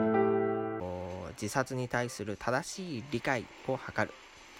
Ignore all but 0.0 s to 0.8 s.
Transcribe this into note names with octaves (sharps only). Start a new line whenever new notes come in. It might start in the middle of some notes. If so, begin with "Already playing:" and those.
Already playing: A2 A3
G4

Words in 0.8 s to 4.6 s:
自殺に対する正しい理解を図る。